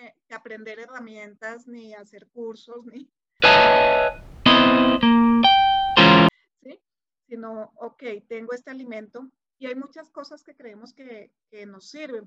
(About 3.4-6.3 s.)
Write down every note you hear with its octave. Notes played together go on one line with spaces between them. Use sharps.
B4 C#5 D#5 E5 G#5 A5
B3 C4 E4 C5 D#5
A#3
G5
E3 G#3 C#4 F4 A#4 C5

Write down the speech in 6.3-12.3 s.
¿sí? Sino, ok, tengo este alimento y hay muchas cosas que creemos que, que nos sirven,